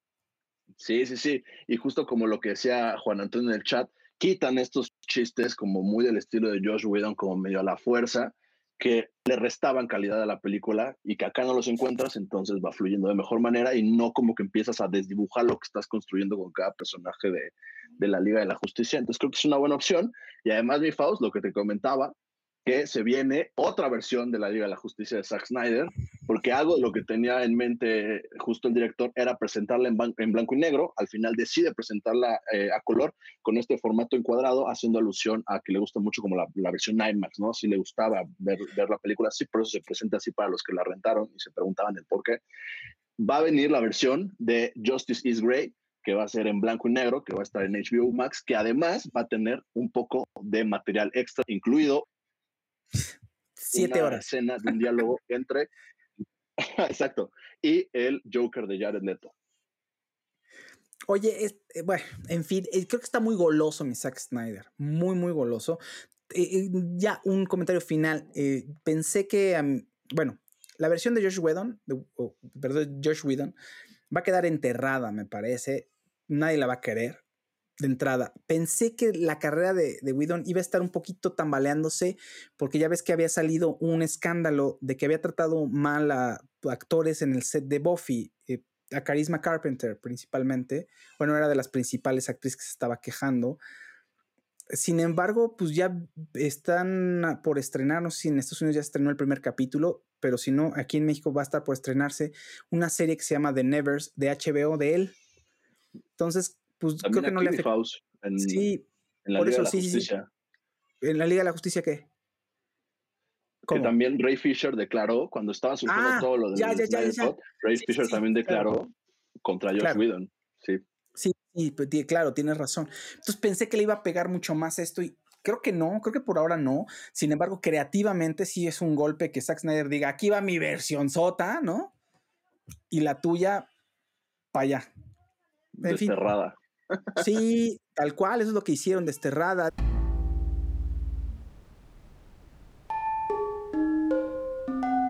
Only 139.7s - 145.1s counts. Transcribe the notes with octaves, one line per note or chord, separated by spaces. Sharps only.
A1 D2
A5
G#4
D#4
C5
C4
F#5